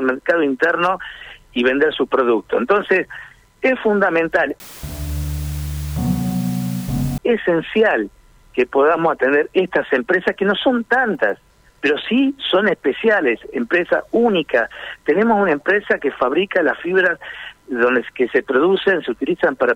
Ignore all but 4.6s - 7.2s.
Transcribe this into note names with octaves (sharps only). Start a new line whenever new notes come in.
D2
C3 F3 F#3 B3
F1 C#3 G#3 B3